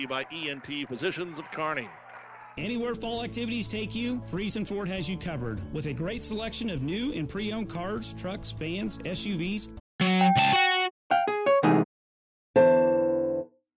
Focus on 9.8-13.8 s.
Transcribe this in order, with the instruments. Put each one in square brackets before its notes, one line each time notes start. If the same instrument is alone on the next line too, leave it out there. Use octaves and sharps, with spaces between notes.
[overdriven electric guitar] F#3
[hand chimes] G5
[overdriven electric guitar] C#2 A5
F#4 F#5
[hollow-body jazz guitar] F5 G5
G#4
C#5
C3 E3 G#3 A3 D#4 G#4
[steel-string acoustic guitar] E2 D3 E3 C5 A5